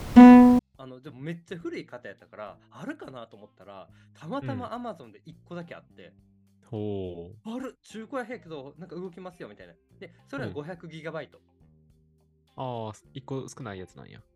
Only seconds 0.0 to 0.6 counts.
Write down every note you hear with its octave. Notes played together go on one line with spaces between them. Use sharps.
B3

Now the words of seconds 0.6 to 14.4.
あのでもめっちゃ古い型やったからあるかなと思ったらたまたま Amazon で1個だけあって、ほう。ある中古やへんけどなんか動きますよみたいな。でそれはうん。500GB、ああ、一個少ないやつなんや。